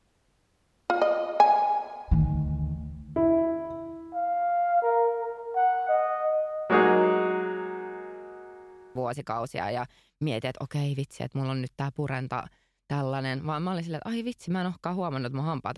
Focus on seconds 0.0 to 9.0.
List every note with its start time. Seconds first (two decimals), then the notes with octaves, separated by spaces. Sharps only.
0.90 F4
1.02 D#5
1.40 G#5
2.11 D2 D#3
3.16 E4
4.15 F5
4.83 A#4
5.21 A#4
5.56 F#5
5.89 D#5
6.70 F#3 G#3 A#3 D#4 F#4 G#4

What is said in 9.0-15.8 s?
vuosikausia ja mieti, että okei vitsi, että mulla on nyt tää purenta– tällainen, vaan mä olin silleen, että ai vitsi, mä en olekaan huomannut, että mun hampaat